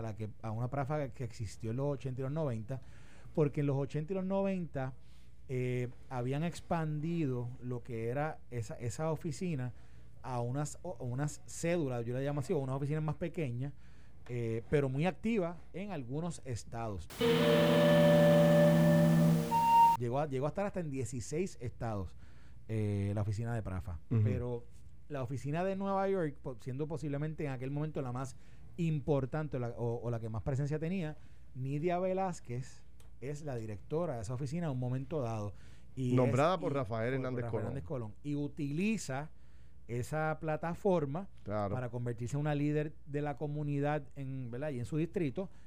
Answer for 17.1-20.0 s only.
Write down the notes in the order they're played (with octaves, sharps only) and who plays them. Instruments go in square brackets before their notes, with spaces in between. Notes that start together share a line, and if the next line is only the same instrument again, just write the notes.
[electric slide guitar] E3 A#3 B3 [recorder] A#4
[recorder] D5
A#5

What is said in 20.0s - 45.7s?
Llegó a, llegó a estar hasta en 16 estados eh, la oficina de Prafa. Pero la oficina de Nueva York, siendo posiblemente en aquel momento la más importante o la, que más presencia tenía, Nidia Velázquez es la directora de esa oficina en un momento dado. Y Nombrada por, Rafael, Hernández Colón. Y utiliza esa plataforma para convertirse en una líder de la comunidad en, ¿verdad? y en su distrito